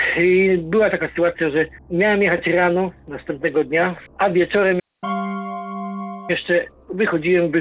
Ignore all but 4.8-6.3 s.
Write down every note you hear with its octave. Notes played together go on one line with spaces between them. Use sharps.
G3 F5 C6 C#6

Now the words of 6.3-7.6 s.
jeszcze wychodziłem, by